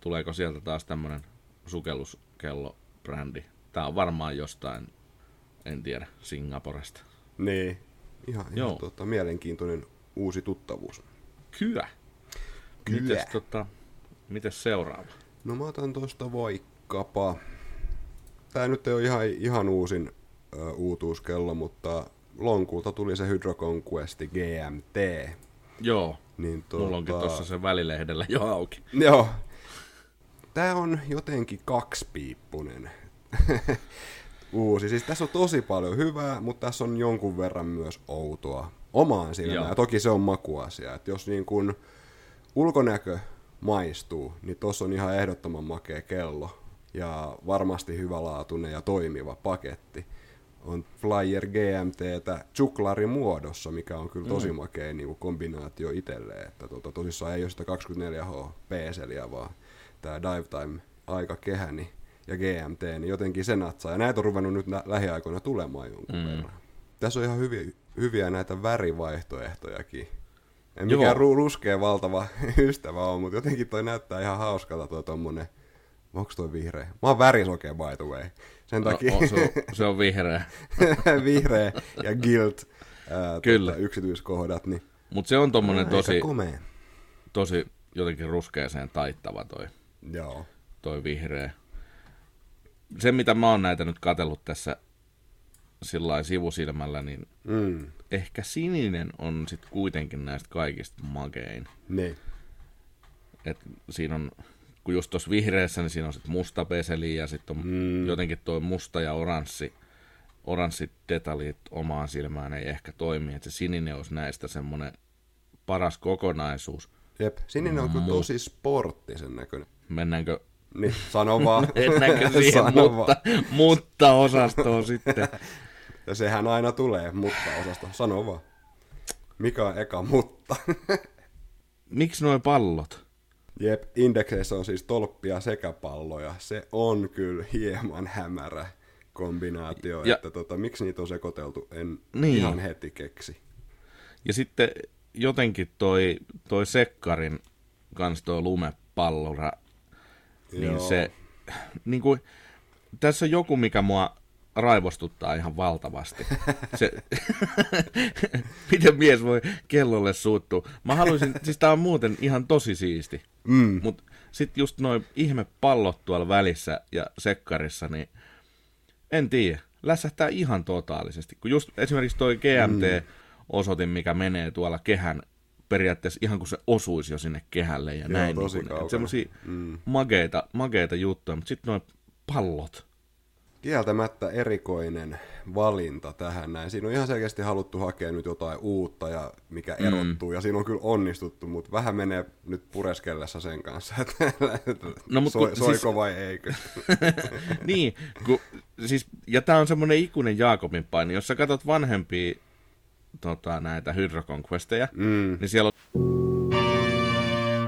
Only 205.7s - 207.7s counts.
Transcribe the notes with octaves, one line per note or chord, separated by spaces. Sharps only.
F1 F#4
A#2 D5 A#5